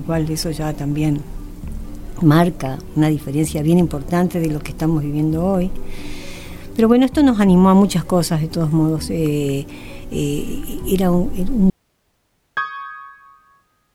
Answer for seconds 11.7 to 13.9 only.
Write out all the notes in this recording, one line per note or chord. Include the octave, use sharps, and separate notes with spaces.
C#6 D#6 G6 G#6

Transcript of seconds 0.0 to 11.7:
cual eso ya también marca una diferencia bien importante de lo que estamos viviendo hoy. Pero bueno, esto nos animó a muchas cosas, de todos modos. Eh, eh, era un,